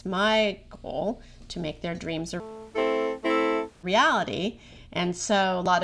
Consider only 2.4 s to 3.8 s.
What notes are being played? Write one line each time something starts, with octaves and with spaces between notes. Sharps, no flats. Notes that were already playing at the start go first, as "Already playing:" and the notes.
Already playing: A3
A3 C4 E4 A4
A3 C4 E4 A4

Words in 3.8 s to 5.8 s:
reality. And so, a lot